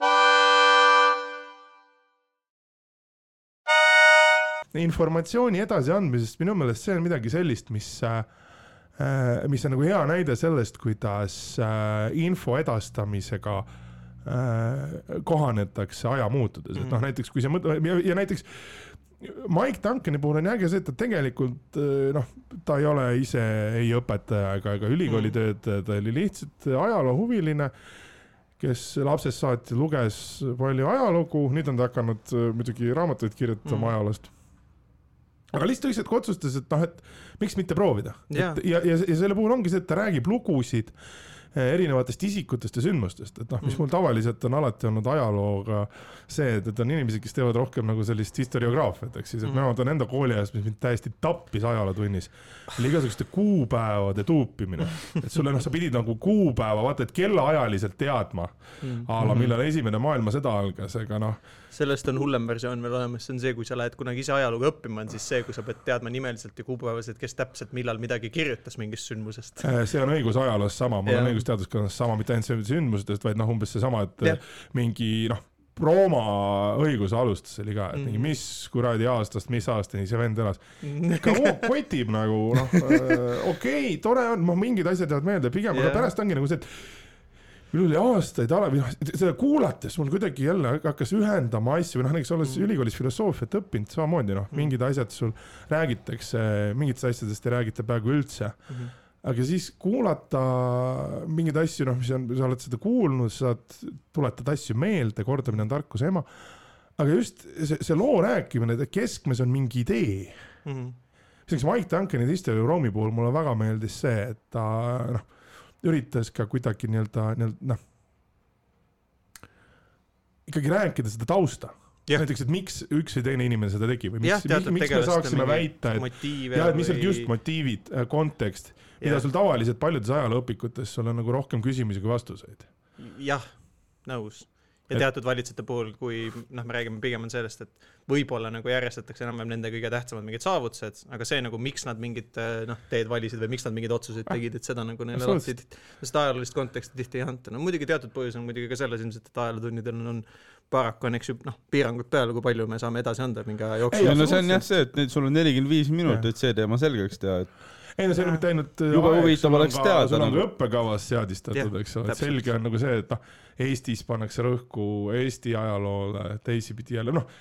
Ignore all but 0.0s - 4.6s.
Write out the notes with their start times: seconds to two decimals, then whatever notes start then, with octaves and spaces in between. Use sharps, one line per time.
0.03 D4 B4 G5
3.69 D#5 F#5 A#5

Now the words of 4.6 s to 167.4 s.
informatsiooni edasiandmisest, minu meelest see on midagi sellist, mis äh, mis on nagu hea näide sellest, kuidas äh, info edastamisega äh, kohanetakse aja muutudes, et noh, mhm. näiteks kui sa mõtled ja, ja näiteks Mike Duncani puhul on äge see, et ta tegelikult eh, noh, ta ei ole ise ei õpetaja ega, ega ülikooli mm. töötaja, ta oli lihtsalt ajaloohuviline, kes lapsest saati luges palju ajalugu, nüüd on ta hakanud eh, muidugi raamatuid kirjutama mm. ajaloost. aga lihtsalt ükskord otsustas, et noh, et miks mitte proovida. ja, ja, ja selle puhul ongi see, et ta räägib lugusid Eh, erinevatest isikutest ja sündmustest, et noh, mis mm. mul tavaliselt on alati olnud ajalooga see, et, et on inimesi, kes teevad rohkem nagu sellist historiograafiat, ehk siis, et mm. ma mäletan enda kooliajast, mis mind täiesti tappis ajalootunnis, oli igasuguste kuupäevade tuupimine. et sulle noh, sa pidid nagu kuupäeva, vaata, et kellaajaliselt teadma mm. a la mm. millal esimene maailmasõda algas, ega noh. Sellest on hullem versioon veel olemas, see on see, kui sa lähed kunagi ise ajalugu õppima, on siis see, kui sa pead teadma nimeliselt ja kuupäevaselt, kes täpselt millal midagi kirjutas mingist sündmusest. Eh, see on õigusajaloos sama, mul on õigus teaduskonnas sama, mitte ainult sündmustest, vaid noh, umbes seesama, et ja. mingi noh, Rooma õiguse alustus oli ka, et mingi mm. mis kuradi aastast, mis aastani see vend elas. ikka kotib nagu noh, okei okay,, tore on, noh, mingid asjad jäävad meelde, pigem yeah., aga pärast ongi nagu see, et minul oli aastaid ala, või noh, seda kuulates mul kuidagi jälle hakkas ühendama asju või noh, näiteks olles mm. ülikoolis filosoofiat õppinud, samamoodi noh mm., mingid asjad sul räägitakse, mingitest asjadest ei räägita peaaegu üldse mm. -hmm aga siis kuulata mingeid asju, noh, mis on, sa oled seda kuulnud, saad, tuletad asju meelde, kordamine on tarkuse ema. aga just see, see loo rääkimine, keskmes on mingi idee mm. -hmm. näiteks Mike Duncani History of Rome'i puhul mulle väga meeldis see, et ta noh, üritas ka kuidagi nii-öelda, nii-öelda noh, ikkagi rääkida seda tausta Ja. näiteks, et miks üks või teine inimene seda tegi või miks, miks, miks me saaksime väita, et jah, et mis olid just motiivid, äh, kontekst mida sul tavaliselt paljudes ajalooõpikutes, sul on nagu rohkem küsimusi kui vastuseid. jah, nõus. Ja et... teatud valitsejate puhul, kui noh, me räägime pigem on sellest, et võib-olla nagu järjestatakse enam-vähem nende kõige tähtsamad mingid saavutused, aga see nagu, miks nad mingit noh, teed valisid või miks nad mingeid otsuseid tegid, et seda nagu neile alati, seda ajaloolist konteksti tihti ei anta. no muidugi teatud põhjus on muidugi ka selles ilmselt, et ajalootunnidel on, on paraku on, eks ju, noh, piirangud peal, kui palju me saame edasi anda mingi aja jooksul. ei no see on jah see, et nüüd sul on nelikümmend viis minutit see teema selgeks teha, et ei no see ei ole mitte ainult. jube huvitav oleks teada. sul on ka nagu. õppekavas seadistatud, eks ole, et selge on nagu see, et noh, Eestis pannakse rõhku Eesti ajaloole, teisipidi jälle noh,